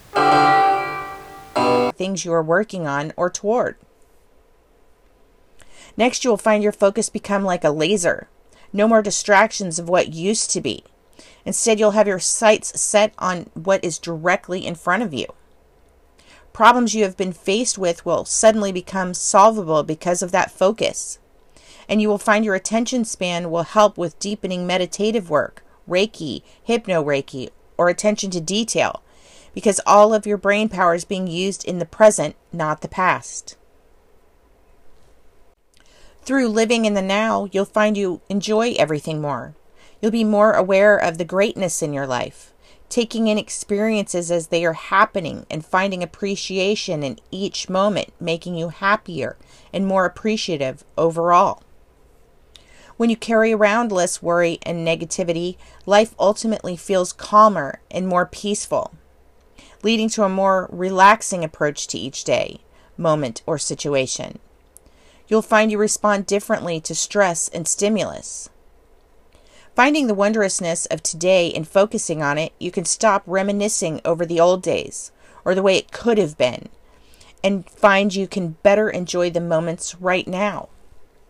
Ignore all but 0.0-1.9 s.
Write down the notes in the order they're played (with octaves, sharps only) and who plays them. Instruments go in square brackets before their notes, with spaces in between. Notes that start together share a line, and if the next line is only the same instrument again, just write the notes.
[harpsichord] D3 F3 [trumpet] G4
[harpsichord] D3 F3
G2 B2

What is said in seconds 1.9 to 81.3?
things you are working on or toward. Next, you will find your focus become like a laser, no more distractions of what used to be. Instead, you'll have your sights set on what is directly in front of you. Problems you have been faced with will suddenly become solvable because of that focus. And you will find your attention span will help with deepening meditative work, Reiki, Hypno Reiki, or attention to detail, because all of your brain power is being used in the present, not the past. Through living in the now, you'll find you enjoy everything more. You'll be more aware of the greatness in your life, taking in experiences as they are happening and finding appreciation in each moment, making you happier and more appreciative overall. When you carry around less worry and negativity, life ultimately feels calmer and more peaceful, leading to a more relaxing approach to each day, moment, or situation you'll find you respond differently to stress and stimulus. Finding the wondrousness of today and focusing on it, you can stop reminiscing over the old days or the way it could have been and find you can better enjoy the moments right now.